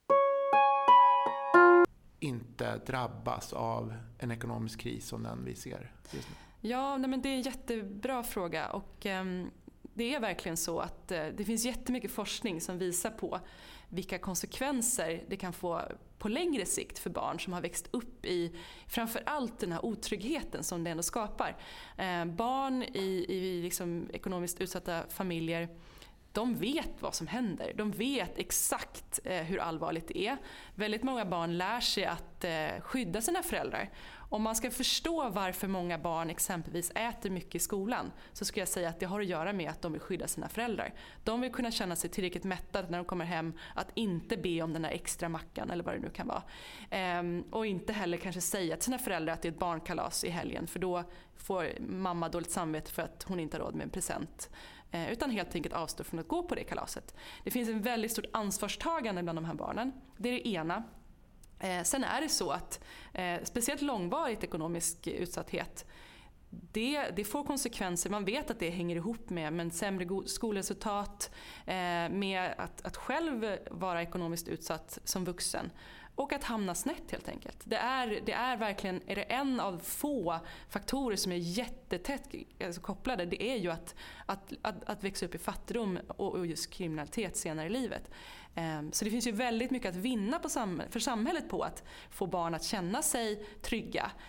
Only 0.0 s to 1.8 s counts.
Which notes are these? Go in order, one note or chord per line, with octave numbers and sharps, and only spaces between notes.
C#5
G#5
B5
A#5
F4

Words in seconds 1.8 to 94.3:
inte drabbas av en ekonomisk kris som den vi ser just nu? Ja, nej men det är en jättebra fråga. Och, um, det är verkligen så att eh, det finns jättemycket forskning som visar på vilka konsekvenser det kan få på längre sikt för barn som har växt upp i framförallt den här otryggheten som det ändå skapar. Eh, barn i, i liksom ekonomiskt utsatta familjer de vet vad som händer. De vet exakt eh, hur allvarligt det är. Väldigt många barn lär sig att skydda sina föräldrar. Om man ska förstå varför många barn exempelvis äter mycket i skolan så skulle jag säga att det har att göra med att de vill skydda sina föräldrar. De vill kunna känna sig tillräckligt mättade när de kommer hem att inte be om den där extra mackan eller vad det nu kan vara. Ehm, och inte heller kanske säga till sina föräldrar att det är ett barnkalas i helgen för då får mamma dåligt samvete för att hon inte har råd med en present. Ehm, utan helt enkelt avstå från att gå på det kalaset. Det finns en väldigt stort ansvarstagande bland de här barnen. Det är det ena. Eh, sen är det så att eh, speciellt långvarigt ekonomisk utsatthet det, det, får konsekvenser. Man vet att det hänger ihop med, men sämre skolresultat, eh, med att, att själv vara ekonomiskt utsatt som vuxen och att hamna snett helt enkelt. Det är, det är verkligen är det en av få faktorer som är jättetätt alltså kopplade. Det är ju att, att, att, att växa upp i fattigdom och, och just kriminalitet senare i livet. Um, så det finns ju väldigt mycket att vinna på sam för samhället på att få barn att känna sig trygga.